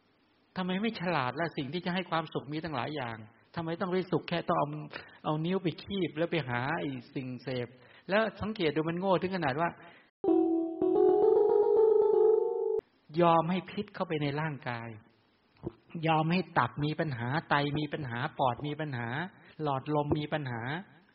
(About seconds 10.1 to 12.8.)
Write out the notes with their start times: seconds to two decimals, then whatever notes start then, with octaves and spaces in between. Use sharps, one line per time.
10.24 G4
10.28 E4 F#4
10.82 E4 F#4
10.95 F#4 G#4
11.09 F#4 G#4
11.22 G4 A4
11.36 G#4 A#4
11.49 G#4 A#4
11.63 G#4 A#4
11.76 G4 A4
11.90 G#4
12.02 A4
12.13 F#4 G#4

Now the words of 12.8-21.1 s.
ยอมให้พิษเข้าไปในร่างกายยอมให้ตับมีปัญหาไตมีปัญหาปอดมีปัญหาหลอดลมมีปัญหา